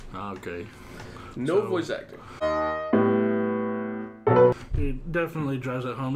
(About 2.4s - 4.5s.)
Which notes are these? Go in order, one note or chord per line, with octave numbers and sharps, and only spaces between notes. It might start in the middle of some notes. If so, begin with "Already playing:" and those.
Already playing: D#2 D#5
A2 G3 B3
B2 F#3 B3 A4
B4